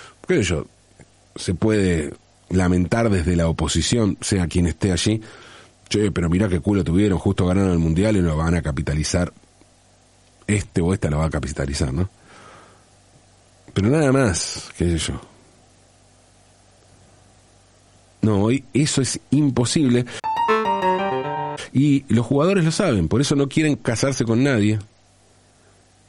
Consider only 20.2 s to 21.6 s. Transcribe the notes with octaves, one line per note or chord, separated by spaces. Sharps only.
A5
A#5
A3 C6
G3 A#5
F#3 A#5
G3 G5
C3
D3
D3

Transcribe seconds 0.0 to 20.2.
creo yo, se puede lamentar desde la oposición, sea quien esté allí, che, pero mira qué culo tuvieron, justo ganaron el mundial y lo van a capitalizar. Este o esta lo va a capitalizar, ¿no? Pero nada más, qué sé yo. No, hoy eso es imposible